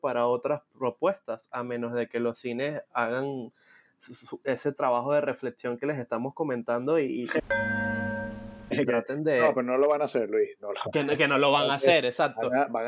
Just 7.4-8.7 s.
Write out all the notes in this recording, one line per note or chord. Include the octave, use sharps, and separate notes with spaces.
G#2 A#3 C#5 A#5 G6